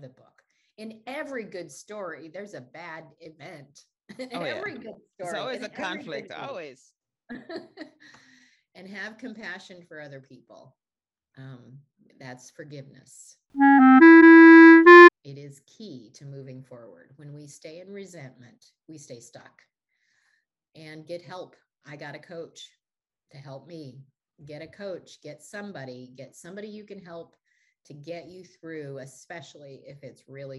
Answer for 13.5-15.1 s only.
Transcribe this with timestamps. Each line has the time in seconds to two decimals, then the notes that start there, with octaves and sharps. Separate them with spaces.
13.57 C#4
13.79 C4
14.01 E4
14.22 E4
14.86 F4